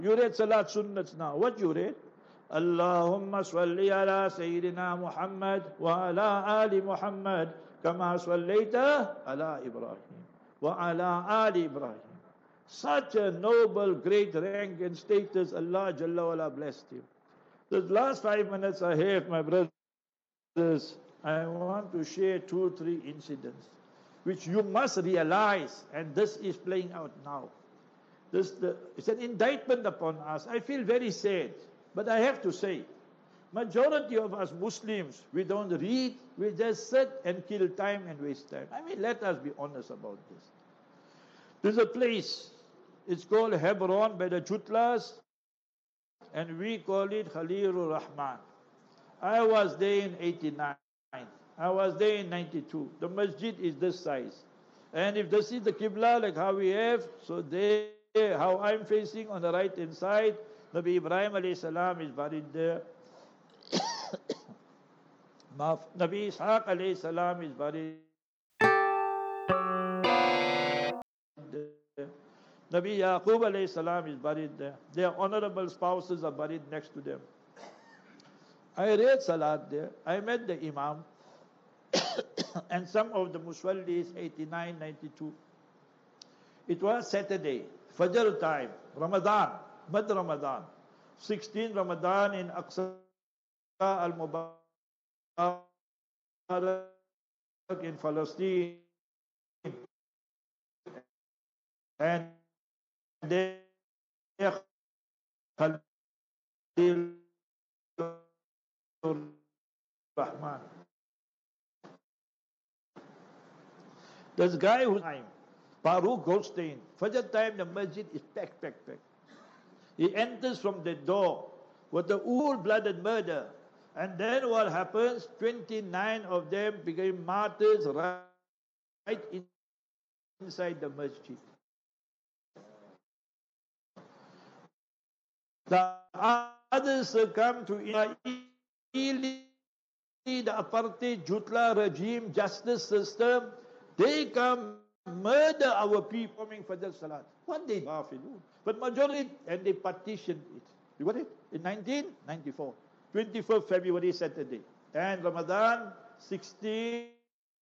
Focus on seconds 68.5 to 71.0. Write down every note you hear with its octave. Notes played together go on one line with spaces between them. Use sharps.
G4 A4 A5
F#3 C#5 D6 E6
A#3 B3 F4 B4 C5 D5 F#5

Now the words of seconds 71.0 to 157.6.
there. Nabi Yaqub alayhi salam is buried there. Their honorable spouses are buried next to them. I read Salat there. I met the Imam. and some of the Muswallis 89, 92. It was Saturday, Fajr time, Ramadan, Mad Ramadan, 16 Ramadan in Aqsa al Mubarak in Palestine. And they Khalil Rahman. There's guy who's time. Baruch Goldstein. Fajr time, the masjid is packed, packed, packed. He enters from the door with the cold-blooded murder. And then what happens? 29 of them became martyrs right, inside the masjid. The others succumb to the apartheid Jutla regime justice system they come murder our people coming for the salat. What they ghafilun. But majority, and they partitioned it. You got it? In 1994. 24th February, Saturday. And Ramadan, 16th